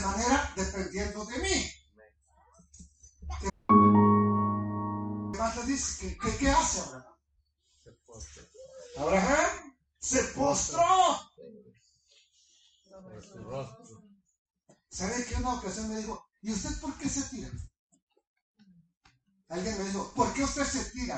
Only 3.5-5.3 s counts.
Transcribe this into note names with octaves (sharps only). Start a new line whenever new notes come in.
G#2 G#3 C#6
A#5